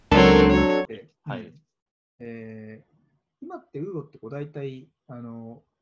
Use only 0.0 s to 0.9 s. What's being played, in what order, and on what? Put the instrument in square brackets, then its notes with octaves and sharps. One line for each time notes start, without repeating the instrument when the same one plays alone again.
[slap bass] C#2 [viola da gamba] F#3 C4 C#5 [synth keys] D4 A4 [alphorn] A#4
[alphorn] F#3 [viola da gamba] C#5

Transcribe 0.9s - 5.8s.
ではいうんえー今ってウーロってこう大体、あの、